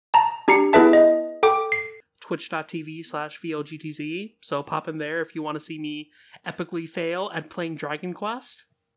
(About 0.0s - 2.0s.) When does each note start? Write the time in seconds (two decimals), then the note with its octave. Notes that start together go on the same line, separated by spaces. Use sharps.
0.14 A5 A#5
0.48 D4 G4 A#5 C7 C#7
0.73 B3 E4 G#4 B4 E5 A5
0.93 D#5
1.43 A4 G5 D6
1.72 C7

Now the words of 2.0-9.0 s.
twitch.tv slash VLGTZ. So pop in there if you want to see me epically fail at playing Dragon Quest.